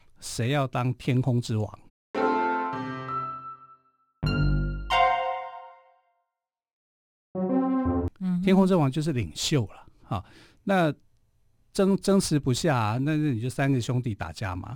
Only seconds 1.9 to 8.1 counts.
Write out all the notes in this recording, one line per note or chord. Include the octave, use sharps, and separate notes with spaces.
A3 C4 F4 A4
C3
E6
G1 F6
C5 F5 F#5 A#5 C6
F#3
C4
F2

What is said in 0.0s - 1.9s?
谁要当天空之王。